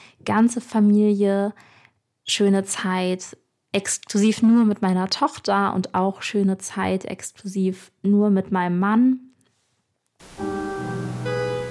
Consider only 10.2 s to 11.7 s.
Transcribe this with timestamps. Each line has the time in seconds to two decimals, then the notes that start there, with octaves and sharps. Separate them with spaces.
10.38 D#2 G#2 G3 G4
10.74 B2 E3 F#3
11.25 G#4 B4